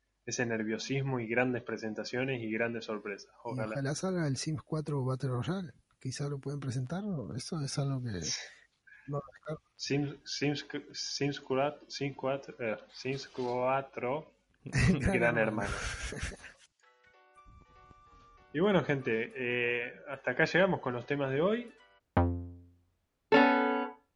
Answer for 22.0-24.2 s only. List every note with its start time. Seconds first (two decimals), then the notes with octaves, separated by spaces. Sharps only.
22.17 F2
23.32 B3 C#4 A4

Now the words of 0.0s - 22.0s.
ese nerviosismo y grandes presentaciones y grandes sorpresas. Ojalá, ojalá salga el Sims 4 Battle Royale. Quizá lo pueden presentar. Eso es algo que Sims, Sims, Sims 4, Sims 4, eh, Sims 4 gran hermano. Y bueno, gente, eh, hasta acá llegamos con los temas de hoy.